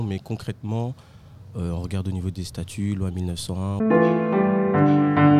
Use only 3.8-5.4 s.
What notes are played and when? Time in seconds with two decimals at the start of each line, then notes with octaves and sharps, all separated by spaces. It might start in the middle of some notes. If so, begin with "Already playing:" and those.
Already playing: A3
3.90 E3 F4
4.32 G3
4.74 D3
5.16 D3